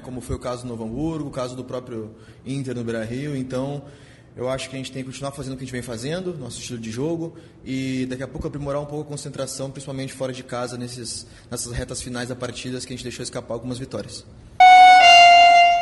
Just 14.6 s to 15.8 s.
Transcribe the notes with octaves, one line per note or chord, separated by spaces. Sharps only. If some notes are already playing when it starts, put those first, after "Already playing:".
Already playing: F#5
F5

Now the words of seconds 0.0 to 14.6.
Como foi o caso do Novo Hamburgo, o caso do próprio Inter no Beira Rio. Então, eu acho que a gente tem que continuar fazendo o que a gente vem fazendo, nosso estilo de jogo, e daqui a pouco aprimorar um pouco a concentração, principalmente fora de casa, nesses, nessas retas finais da partidas que a gente deixou escapar algumas vitórias.